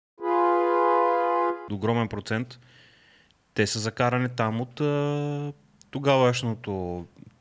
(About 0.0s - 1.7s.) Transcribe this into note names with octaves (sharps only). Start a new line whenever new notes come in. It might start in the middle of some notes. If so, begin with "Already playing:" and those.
F4 G#4 B4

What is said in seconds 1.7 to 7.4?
огромен процент. Те са закарани там от а, тогавашното,